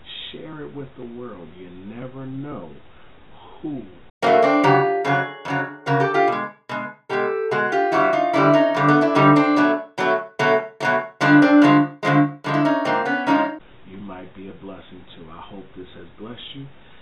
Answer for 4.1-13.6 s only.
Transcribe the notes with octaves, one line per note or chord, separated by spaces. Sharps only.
A2 F#3 A3 A#3 C4
C4 D4
F2 C#3 F#3 F4 G4
F2 C#3 F#3 G#4
F2 C#3 F#3
F2 C#3 F#3 A#4
G4 A4
F4 G4
B2 G#3
B2 G#3
B2 G#3 G4 A4
B2 G#3 F#4 G#4
F4 G4
F2 D3 G3 E4 F#4
D#4 F4
F2 D3 G3 D4 E4
C#4 D#4
F2 D3 G3
A3 B3
D4 E4
F2 D3 G3 D#4
C4 D4
B2 F#3 A3
B2 F#3 A3
B2 F#3 A3
B2 F#3 A3
G2 D3 F3 G#3 C4 D4
C4 D4
G2 D3 F3 G#3
G2 D3 F3 G#3
G2 D3 F3 G#3
E4
C#4 D#4
G#2 F3 A#3 C4
B3 C#4
G#2 F3 G#3 C#4 D#4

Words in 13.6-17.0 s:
you might be a blessing to. I hope this has blessed you.